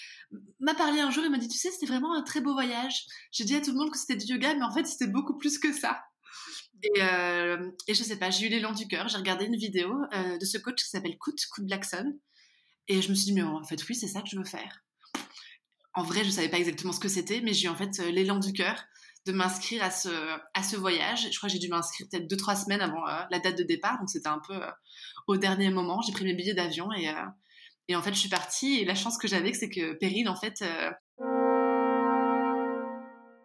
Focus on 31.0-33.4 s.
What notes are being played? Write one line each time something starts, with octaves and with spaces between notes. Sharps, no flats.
A#3 C4 A#4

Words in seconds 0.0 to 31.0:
m'a parlé un jour et m'a dit tu sais c'était vraiment un très beau voyage. J'ai dit à tout le monde que c'était du yoga mais en fait c'était beaucoup plus que ça. Et, euh, et je sais pas j'ai eu l'élan du cœur j'ai regardé une vidéo euh, de ce coach qui s'appelle Kut Kut Blackson et je me suis dit, mais en fait, oui, c'est ça que je veux faire. En vrai, je savais pas exactement ce que c'était, mais j'ai eu en fait euh, l'élan du cœur de m'inscrire à ce à ce voyage. Je crois que j'ai dû m'inscrire peut-être deux trois semaines avant euh, la date de départ, donc c'était un peu euh, au dernier moment. J'ai pris mes billets d'avion et et en fait je suis partie. Et la chance que j'avais, c'est que Perrine en fait